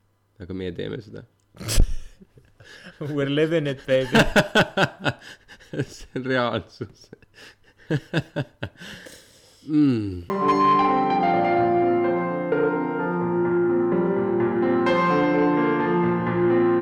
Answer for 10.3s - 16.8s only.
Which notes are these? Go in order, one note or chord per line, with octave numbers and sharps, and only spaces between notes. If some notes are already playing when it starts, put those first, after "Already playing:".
Already playing: G3 C6
D3
C6
D3
G5
C4
F3 G5
F5
A#2 D5
F5
A#2
C4
F3 C5
D3
D3 A#4
C4
F3
A#2
A#2
C4
G3
A#2
A#2
C4
F3 C5
D3
D3
A#3
F3
A#2
A#2
C4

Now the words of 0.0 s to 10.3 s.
aga meie teeme seda. We are living it, baby. see on reaalsus mm..